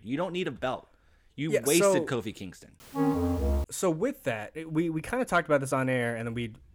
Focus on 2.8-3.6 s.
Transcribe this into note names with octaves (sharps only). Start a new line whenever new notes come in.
D#3 C4 C#4
F2
C#2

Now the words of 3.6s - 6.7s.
so with that, we, we kind of talked about this on air, and then we